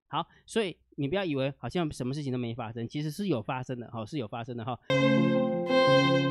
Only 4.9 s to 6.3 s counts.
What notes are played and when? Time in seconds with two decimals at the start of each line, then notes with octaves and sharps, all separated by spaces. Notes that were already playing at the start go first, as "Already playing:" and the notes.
Already playing: C#3 C5
5.00 A3
5.17 F3
5.35 C4
5.52 F3
5.69 C4 C5
5.87 C#3
6.03 F3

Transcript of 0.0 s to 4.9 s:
好，所以你不要以为好像什么事情都没发生，其实是有发生的哈，是有发生的哈。